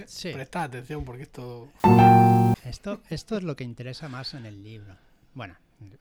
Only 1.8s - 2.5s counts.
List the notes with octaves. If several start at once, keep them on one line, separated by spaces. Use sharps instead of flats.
A#2 F#3 A5
G5